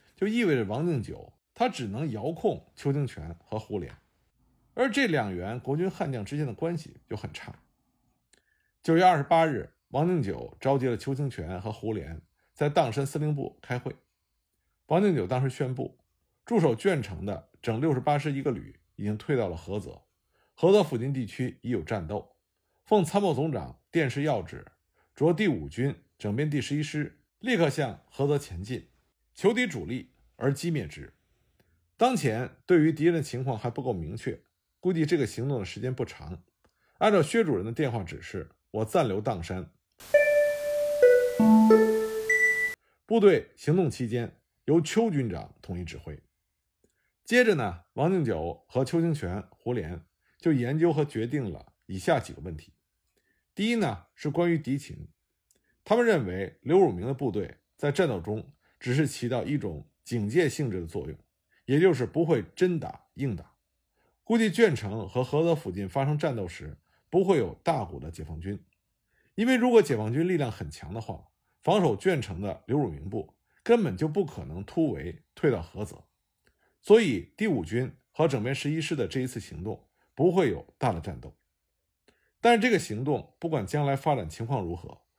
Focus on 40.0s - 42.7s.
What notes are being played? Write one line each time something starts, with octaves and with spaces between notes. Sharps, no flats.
D5
B4
A3
A4
B6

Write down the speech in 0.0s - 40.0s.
就意味着王敬久他只能遥控邱清泉和胡琏，而这两员国军悍将之间的关系就很差。九月二十八日，王敬久召集了邱清泉和胡琏在砀山司令部开会。王敬久当时宣布，驻守鄄城的整六十八师一个旅已经退到了菏泽，菏泽附近地区已有战斗。奉参谋总长电示要旨，着第五军整编第十一师立刻向菏泽前进，求敌主力而击灭之。当前对于敌人的情况还不够明确，估计这个行动的时间不长。按照薛主任的电话指示，我暂留砀山，